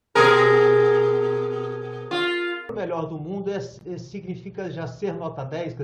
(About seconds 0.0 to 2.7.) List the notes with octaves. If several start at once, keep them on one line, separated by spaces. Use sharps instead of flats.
B2 G#4 A#4
F4